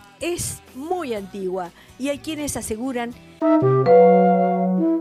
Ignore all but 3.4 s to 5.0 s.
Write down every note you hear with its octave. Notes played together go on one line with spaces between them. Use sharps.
D#4 E5
C3 G4
F#3 B4 F5
E4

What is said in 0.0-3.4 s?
es muy antigua y hay quienes aseguran